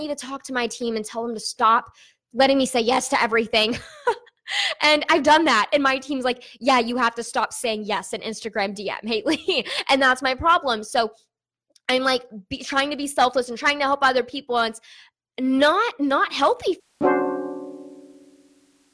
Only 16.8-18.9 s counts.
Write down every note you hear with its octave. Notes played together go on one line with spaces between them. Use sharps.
C#4 D4 F#4 C5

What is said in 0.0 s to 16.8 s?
need to talk to my team and tell them to stop letting me say yes to everything. and I've done that. And my team's like, yeah, you have to stop saying yes in Instagram DM, Haley. and that's my problem. So I'm like be, trying to be selfless and trying to help other people. And it's not not healthy